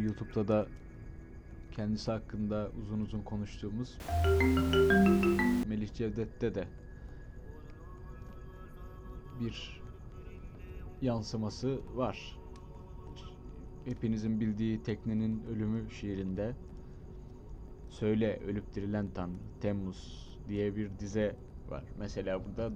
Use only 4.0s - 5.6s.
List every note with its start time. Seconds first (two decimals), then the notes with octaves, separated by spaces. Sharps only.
4.08 E2
4.24 G4
4.40 C4
4.57 E3
4.73 G4
4.90 G3
5.06 F4
5.23 F4
5.39 B3